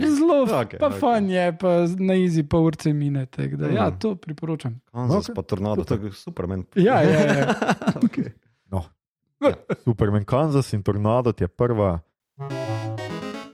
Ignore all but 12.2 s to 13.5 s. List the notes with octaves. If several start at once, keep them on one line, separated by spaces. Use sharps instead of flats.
C#3
C3 C#4 E4
A2
A2
G#2 D#4 F#4
F#2 E3 G#3
G#3 C4
A3 C#4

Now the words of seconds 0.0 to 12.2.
Zelo, Okej, okay, pa okay. fan je, pa na izi pa urce mine. Tak, da, ja, Mhm. to priporočam. Kansas Ok, pa tornado, to je Superman. Ja, ja, ja. okay. Superman, Kansas in Tornado je prva